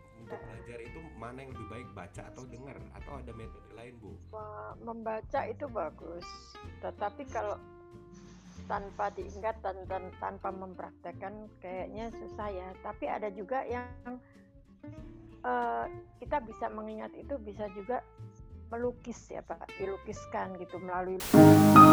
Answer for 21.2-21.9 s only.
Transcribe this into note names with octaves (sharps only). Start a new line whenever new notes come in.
G#2 D#3
D#3 D#6